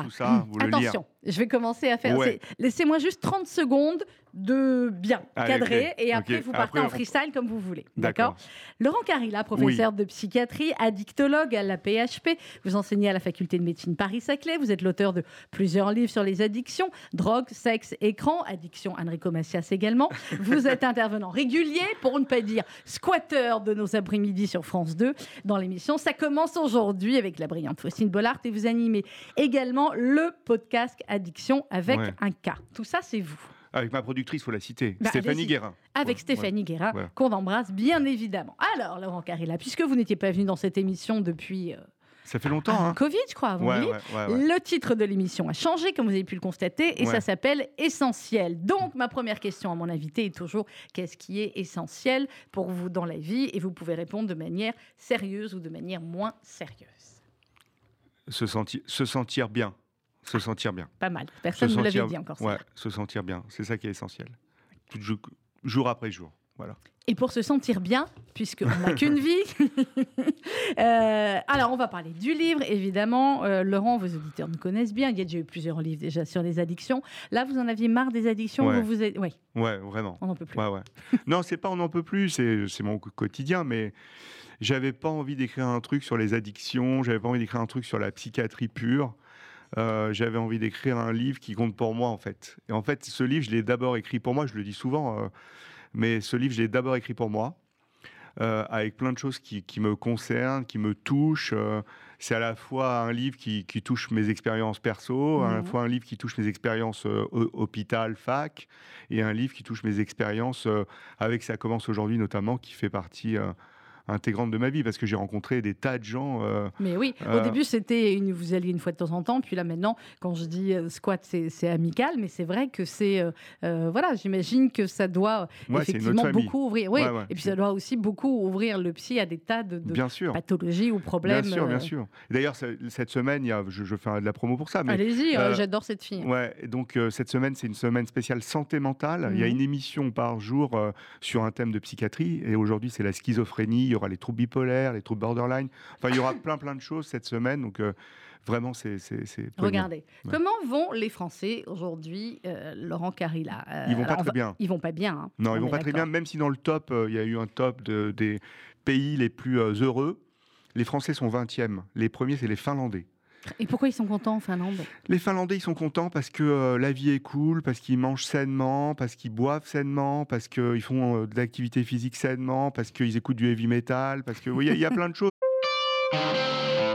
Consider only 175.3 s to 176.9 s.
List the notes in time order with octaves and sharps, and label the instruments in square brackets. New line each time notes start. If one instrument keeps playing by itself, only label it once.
[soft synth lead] C5
[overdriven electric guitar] D5
D3 D#3
D2 C4
A2